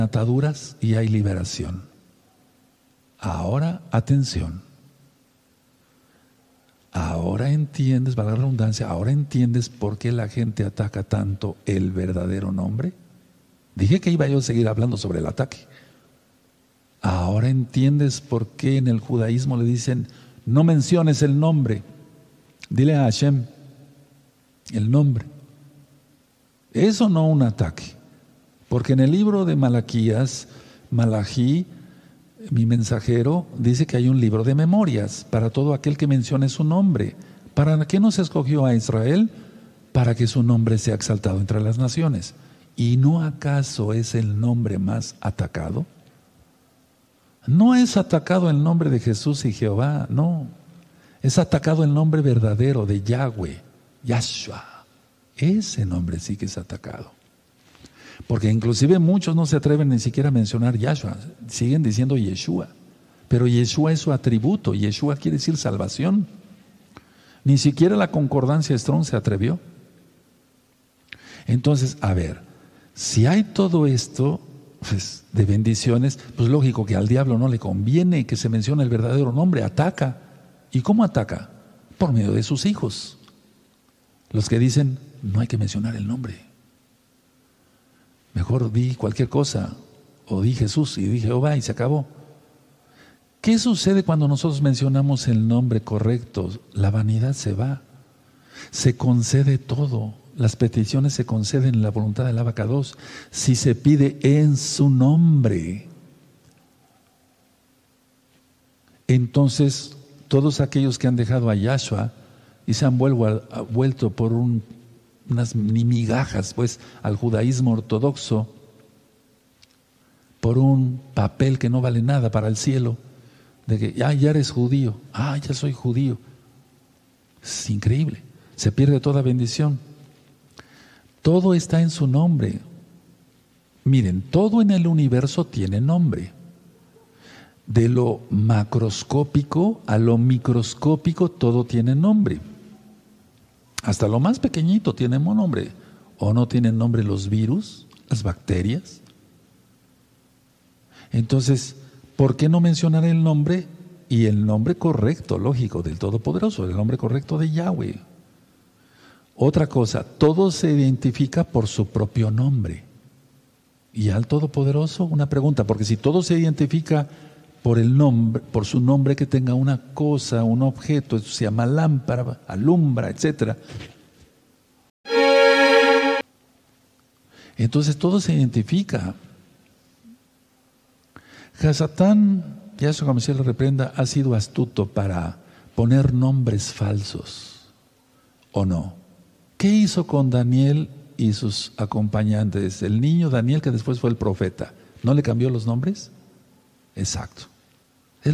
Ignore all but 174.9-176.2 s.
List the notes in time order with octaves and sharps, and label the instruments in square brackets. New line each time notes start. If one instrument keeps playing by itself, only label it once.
[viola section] C#4 A#4 G#5